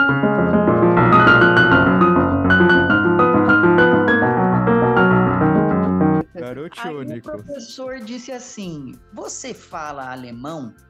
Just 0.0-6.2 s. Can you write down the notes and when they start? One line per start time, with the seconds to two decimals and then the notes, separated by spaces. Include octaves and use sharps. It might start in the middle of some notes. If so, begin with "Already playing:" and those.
Already playing: C#4 F6
0.09 C#3
0.23 G#3
0.38 F2
0.53 G#3
0.67 A#2
0.82 F3
0.97 B1
1.12 G#3 D#6
1.20 F#6
1.27 A#2 F6
1.41 F3 F#6
1.56 B1 F#6
1.71 F#1 F6
1.86 F#2
2.01 F3 D#6
2.15 F#1
2.31 F#1
2.44 F#2
2.50 F#6
2.60 F3
2.69 F#6
2.74 F#1
2.90 G#2 F6
3.05 F3
3.19 B3 D#6
3.34 G#2
3.48 G#2 F6
3.63 F3
3.78 B3 F#6
3.93 G#2
4.07 A#3 G#6
4.22 B2
4.37 F#3
4.52 B1
4.67 A#3
4.82 B2
4.97 F#3 F6
5.11 B1
5.26 F#2
5.41 D#3
5.55 G#3
5.71 F#2
5.86 F#2
6.01 D#3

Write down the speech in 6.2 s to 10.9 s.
Garoteou, Aí o professor disse assim, você fala alemão?